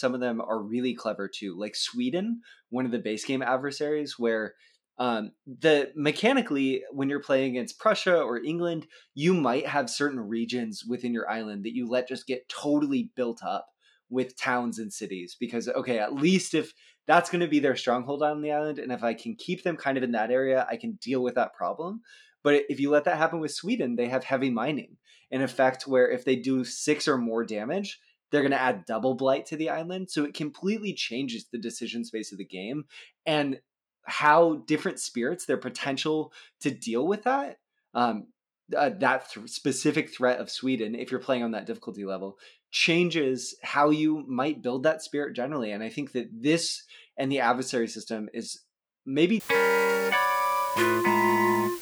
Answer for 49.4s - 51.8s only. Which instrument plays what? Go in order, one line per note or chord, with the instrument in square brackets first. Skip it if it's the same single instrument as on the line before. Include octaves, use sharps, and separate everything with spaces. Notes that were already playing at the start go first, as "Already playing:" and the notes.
[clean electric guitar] G3 C#4 [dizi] A#4 [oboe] B5
[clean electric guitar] C#5 D5 F#5 [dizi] B5 [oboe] D6
[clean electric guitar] A2 [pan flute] F4 [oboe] B4
[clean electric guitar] A2 G#3 B3 [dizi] A#5 [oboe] B5